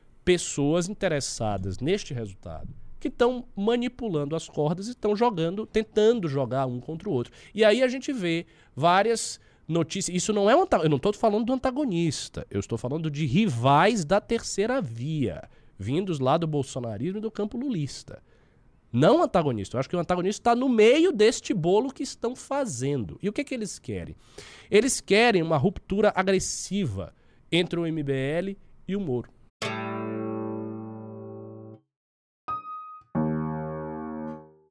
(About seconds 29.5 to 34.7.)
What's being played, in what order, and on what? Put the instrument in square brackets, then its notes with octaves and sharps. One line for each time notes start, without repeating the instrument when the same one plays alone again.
[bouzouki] A2 G3
[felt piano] D#6
D#2